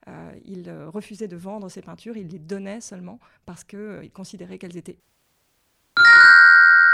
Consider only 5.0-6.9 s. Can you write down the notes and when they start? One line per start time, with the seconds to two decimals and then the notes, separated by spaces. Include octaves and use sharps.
5.97 F6
6.05 A#6
6.13 F#6
6.21 G6